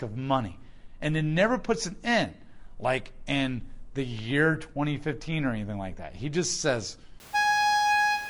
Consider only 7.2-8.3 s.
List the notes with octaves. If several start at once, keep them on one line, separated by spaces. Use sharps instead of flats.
G#5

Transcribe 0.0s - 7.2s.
of money. And it never puts an end, like in the year 2015 or anything like that. He just says